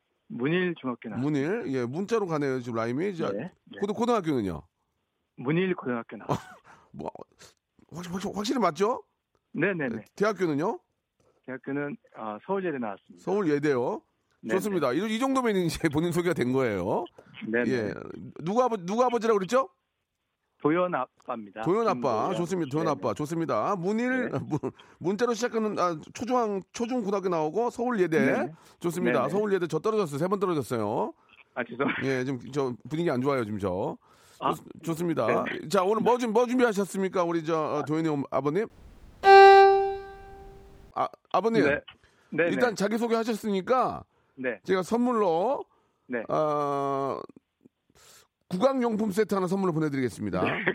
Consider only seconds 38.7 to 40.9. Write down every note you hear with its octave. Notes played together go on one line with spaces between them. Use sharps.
G4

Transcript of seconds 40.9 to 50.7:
아, 아버님. 네. 일단 자기 소개 하셨으니까 네. 제가 선물로, 네. 어, 구강용품 세트 하나 선물로 보내드리겠습니다.